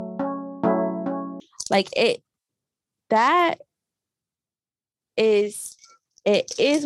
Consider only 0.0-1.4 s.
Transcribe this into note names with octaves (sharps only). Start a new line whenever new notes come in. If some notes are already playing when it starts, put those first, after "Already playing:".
Already playing: F#3 A3
C#4
F#3 A3 C#4 E4
C#4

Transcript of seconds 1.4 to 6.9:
like it that is it is